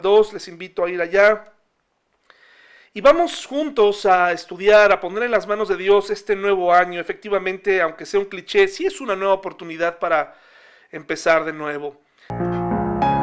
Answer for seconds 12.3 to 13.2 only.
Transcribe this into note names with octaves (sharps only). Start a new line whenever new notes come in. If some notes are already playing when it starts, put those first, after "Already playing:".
Already playing: A#1
F3
C#2
C#3 G#5